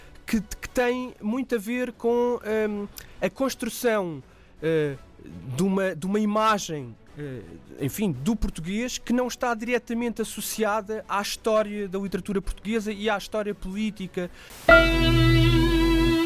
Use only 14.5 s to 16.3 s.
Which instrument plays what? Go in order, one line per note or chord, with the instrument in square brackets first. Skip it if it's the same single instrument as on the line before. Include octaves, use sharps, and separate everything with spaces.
[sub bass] F#1 [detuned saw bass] B2 [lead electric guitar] E4 [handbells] E5 F6